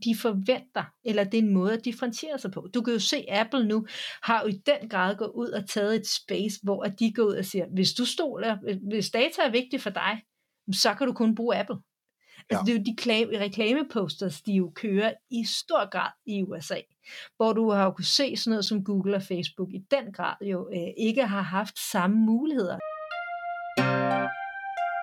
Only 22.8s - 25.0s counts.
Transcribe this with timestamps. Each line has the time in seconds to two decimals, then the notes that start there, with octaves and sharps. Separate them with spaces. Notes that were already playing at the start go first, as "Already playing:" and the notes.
Already playing: D#5
23.11 F5
23.77 C3 G3 C4 F5
24.11 G5
24.77 F5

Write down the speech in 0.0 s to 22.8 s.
de forventer, eller det er en måde at differentiere sig på. Du kan jo se, at Apple nu har jo i den grad gået ud og taget et space, hvor at de går ud og siger, hvis du stoler, hvis data er vigtigt for dig, så kan du kun bruge Apple. Altså, ja. det er jo de klame, reklameposters, de jo kører i stor grad i USA, hvor du har jo kunne se sådan noget som Google og Facebook i den grad jo øh, ikke har haft samme muligheder.